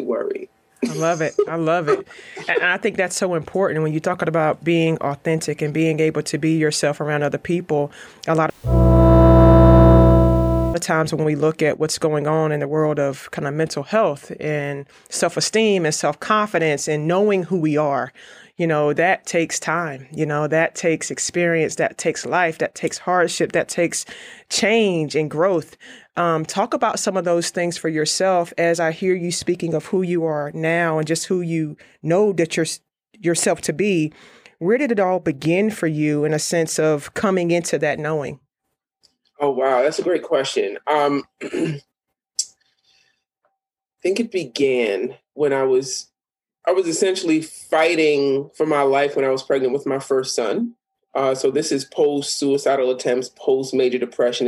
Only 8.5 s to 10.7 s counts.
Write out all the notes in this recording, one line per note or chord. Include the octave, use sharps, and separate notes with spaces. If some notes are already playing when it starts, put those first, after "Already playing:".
B1 E4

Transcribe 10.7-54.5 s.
of times when we look at what's going on in the world of kind of mental health and self esteem and self confidence and knowing who we are, you know, that takes time. You know, that takes experience, that takes life, that takes hardship, that takes change and growth. Um, talk about some of those things for yourself as I hear you speaking of who you are now and just who you know that you're yourself to be, where did it all begin for you in a sense of coming into that knowing? Oh wow, that's a great question. Um, I think it began when I was I was essentially fighting for my life when I was pregnant with my first son. Uh, so this is post suicidal attempts, post major depression,